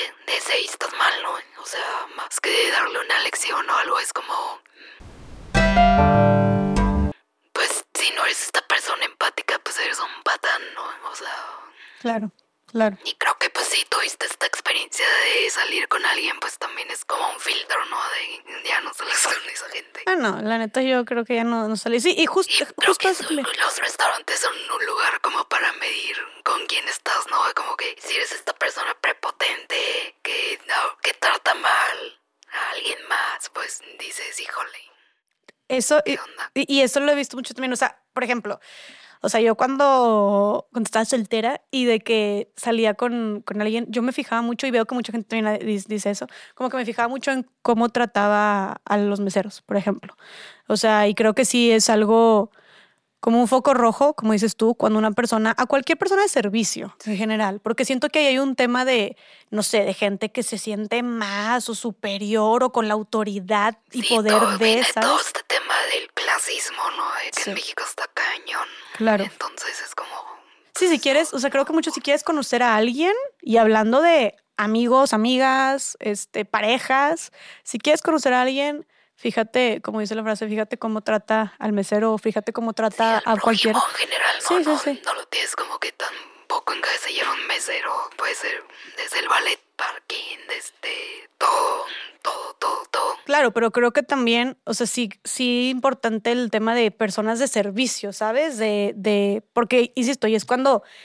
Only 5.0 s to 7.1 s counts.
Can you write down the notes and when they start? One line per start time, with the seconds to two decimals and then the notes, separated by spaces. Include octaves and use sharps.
5.55 F#1 G3 E5
5.76 F#1 F5
5.98 E2 D3
6.14 A2
6.76 G1 G2
6.95 D2